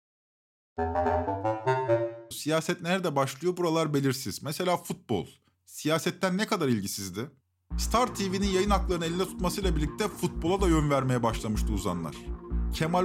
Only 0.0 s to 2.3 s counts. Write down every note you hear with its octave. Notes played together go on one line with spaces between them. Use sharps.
E2
F2
E2
F2
G2
A2
C3
A#2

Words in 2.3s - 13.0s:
siyaset nerede başlıyor buralar belirsiz. Mesela futbol. Siyasetten ne kadar ilgisizdi? Star TV'nin yayın haklarını elinde tutmasıyla birlikte futbola da yön vermeye başlamıştı Uzanlar. Kemal